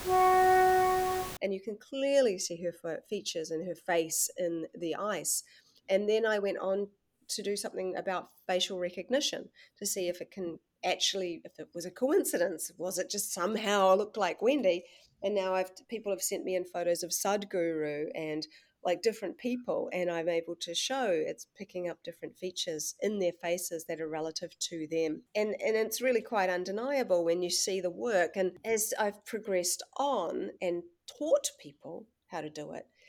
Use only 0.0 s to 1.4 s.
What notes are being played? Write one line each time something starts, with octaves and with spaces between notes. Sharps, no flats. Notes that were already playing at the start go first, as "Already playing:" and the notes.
F#4